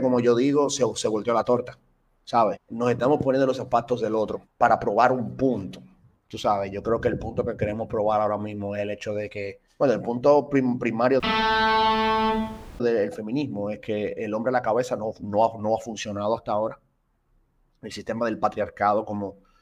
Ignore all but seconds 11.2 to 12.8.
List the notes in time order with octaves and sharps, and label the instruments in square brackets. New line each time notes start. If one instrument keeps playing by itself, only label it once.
[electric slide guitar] A3